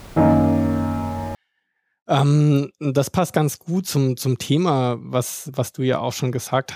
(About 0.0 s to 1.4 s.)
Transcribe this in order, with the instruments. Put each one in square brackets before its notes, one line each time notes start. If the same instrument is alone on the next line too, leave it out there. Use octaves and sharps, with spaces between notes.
[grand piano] F#2 D#3 A#3 D#4